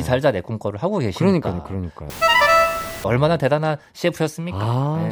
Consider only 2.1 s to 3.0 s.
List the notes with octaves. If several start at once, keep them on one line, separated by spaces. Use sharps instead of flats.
E5
A#5
B5
D5
E5